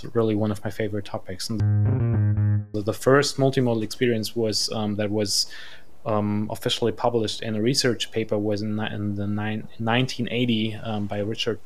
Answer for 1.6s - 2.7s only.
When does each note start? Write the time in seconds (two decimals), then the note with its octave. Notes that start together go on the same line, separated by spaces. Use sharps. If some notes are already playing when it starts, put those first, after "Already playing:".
Already playing: G#2
1.86 C3
2.00 A#2
2.13 G#2
2.37 G#2